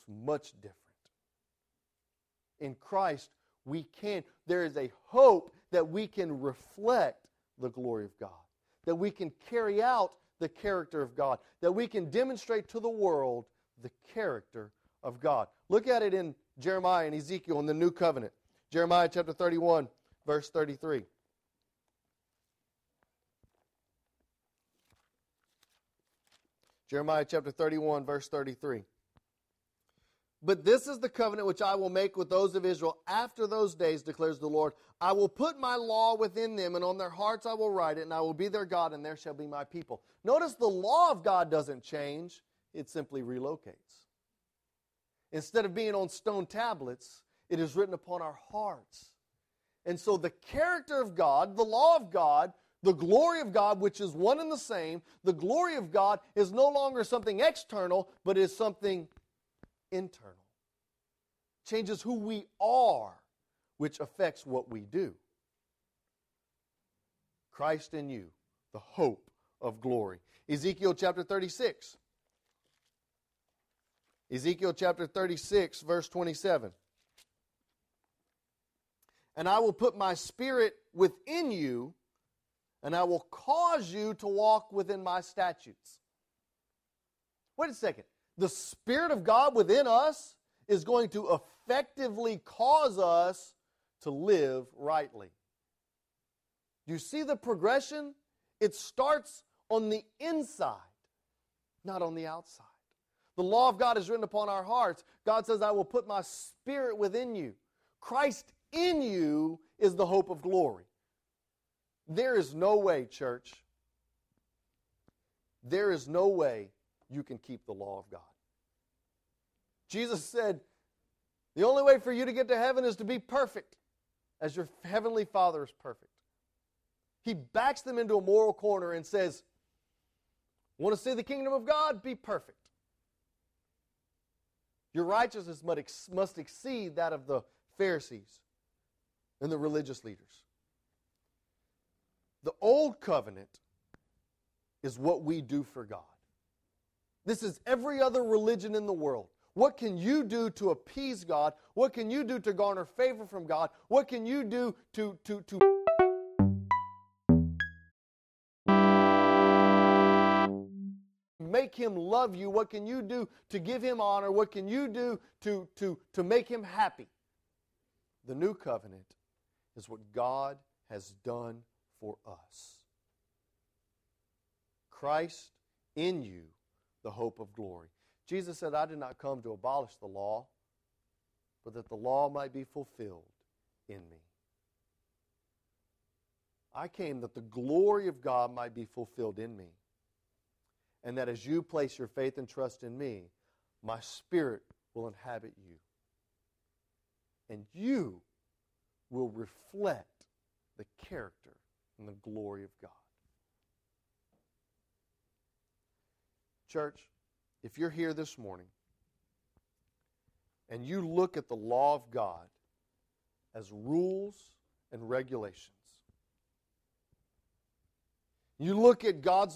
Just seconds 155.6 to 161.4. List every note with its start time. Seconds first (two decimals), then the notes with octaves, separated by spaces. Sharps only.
155.61 G4
155.87 E5
155.99 F#4
156.39 G2
156.71 B5
157.29 E2
157.60 G#6
158.68 G2 G3 E4 G4